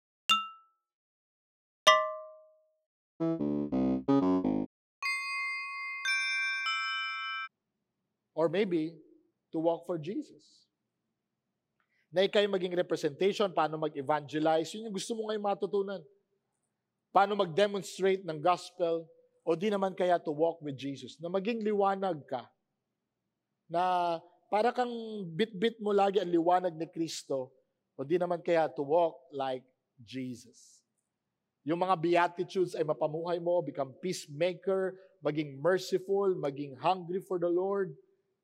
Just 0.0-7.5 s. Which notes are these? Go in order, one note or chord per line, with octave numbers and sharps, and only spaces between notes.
E6 F7
D#5 C6 D6 B6
E3
D2
C2
C#3
F#2
G#1
C#6 C7
G6 D7
E6